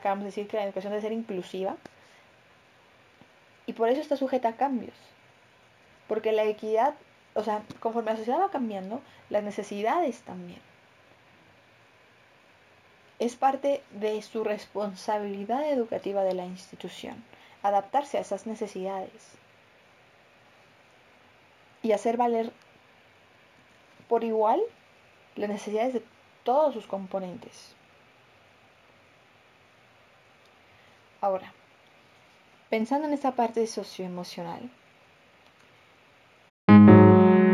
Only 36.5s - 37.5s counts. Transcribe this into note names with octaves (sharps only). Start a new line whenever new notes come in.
G#2 G#3
G#2 F#3